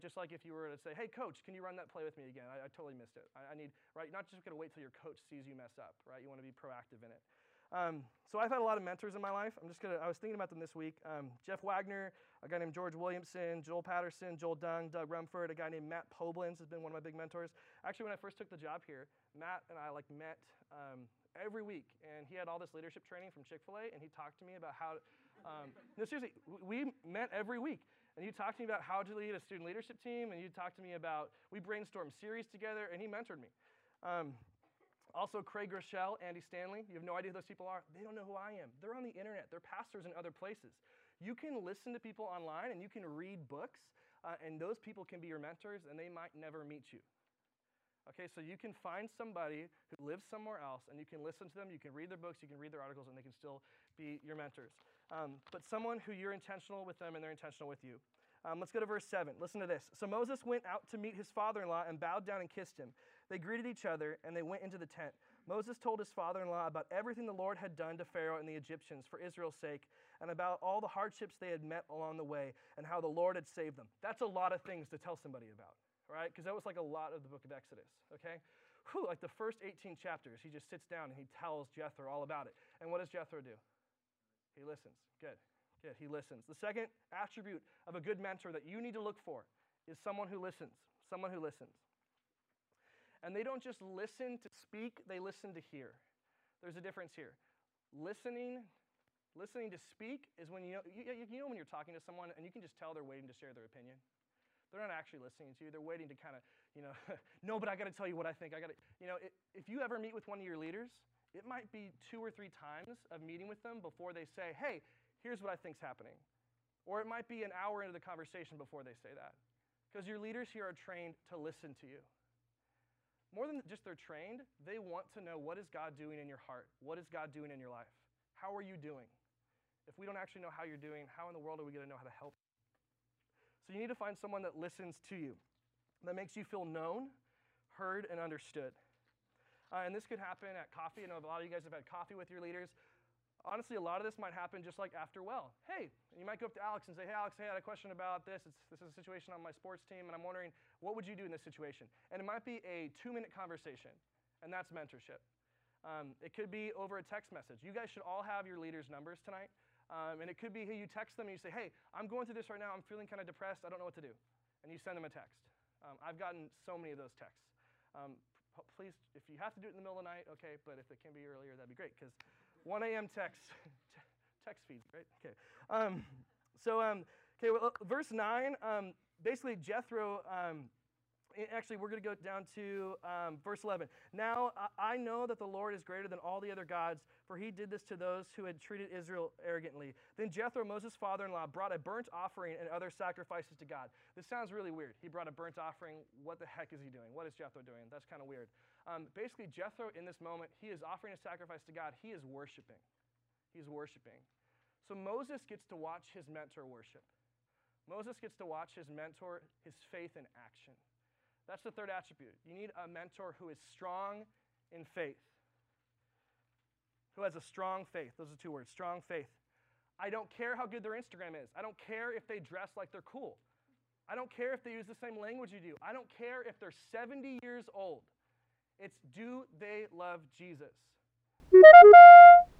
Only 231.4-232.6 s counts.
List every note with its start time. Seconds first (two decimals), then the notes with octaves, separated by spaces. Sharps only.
231.53 F#4
231.63 D#5
231.73 F5
231.83 G#4
231.93 F5